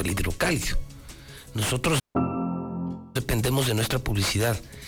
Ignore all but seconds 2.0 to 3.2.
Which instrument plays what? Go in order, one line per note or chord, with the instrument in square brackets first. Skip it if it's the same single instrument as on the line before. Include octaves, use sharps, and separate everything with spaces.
[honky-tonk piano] F1 F2 C3 F5 D6 E6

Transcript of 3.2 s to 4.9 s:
dependemos de nuestra publicidad,